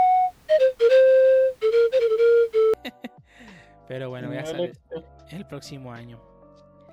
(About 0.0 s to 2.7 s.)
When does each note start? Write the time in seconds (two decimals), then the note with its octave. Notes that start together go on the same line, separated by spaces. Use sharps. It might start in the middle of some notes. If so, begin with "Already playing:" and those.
Already playing: F#5
0.49 D#5
0.59 C5
0.80 A#4
0.90 C5
1.62 A4
1.72 A#4
1.92 C5
2.00 A#4
2.09 A4
2.17 A#4
2.53 A4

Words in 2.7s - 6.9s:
Pero bueno, ya sale lo- el próximo año.